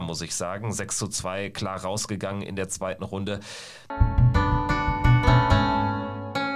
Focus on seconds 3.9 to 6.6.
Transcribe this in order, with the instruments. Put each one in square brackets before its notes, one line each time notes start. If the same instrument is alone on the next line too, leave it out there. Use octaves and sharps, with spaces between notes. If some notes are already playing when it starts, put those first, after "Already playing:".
Already playing: [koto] A3 C#4
[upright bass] A2
B2
[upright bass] F#2 [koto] B3 D4
[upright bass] C#3
[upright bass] D3 [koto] D4 F#4
[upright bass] C#3
[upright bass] B2 [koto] D4 F#4
[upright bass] B2 [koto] A3 B3 C#4
[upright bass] G#2 [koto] A3 C#4
[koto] C#4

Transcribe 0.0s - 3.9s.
muss ich sagen. 6 zu 2 klar rausgegangen in der zweiten Runde